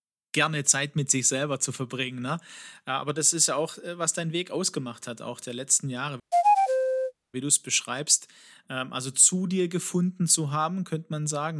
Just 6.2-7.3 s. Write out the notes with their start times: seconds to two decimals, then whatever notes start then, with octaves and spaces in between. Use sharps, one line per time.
6.32 F5
6.44 G#5
6.56 G5
6.68 C5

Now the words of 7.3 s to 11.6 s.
wie du es beschreibst. Ähm, also zu dir gefunden zu haben, könnte man sagen.